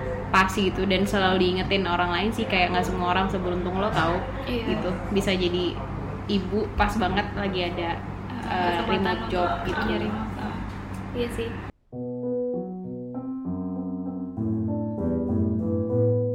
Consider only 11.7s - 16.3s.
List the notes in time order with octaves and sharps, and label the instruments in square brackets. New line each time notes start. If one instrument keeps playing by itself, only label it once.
[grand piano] B2
B3
F#3
B2
C4
F#2
C4
C4
[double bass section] F#2 [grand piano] A2
[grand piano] D4
[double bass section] E2 [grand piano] G3
[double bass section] F#2 [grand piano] A2
[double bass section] G2 [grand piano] E3
[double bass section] A2 [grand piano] B3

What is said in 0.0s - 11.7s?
pas gitu. Dan selalu diingetin orang lain sih kayak nggak semua orang seberuntung lo tahu Iya. gitu. Bisa jadi ibu pas banget lagi ada uh, remote job gitu remote. Ah, iya sih.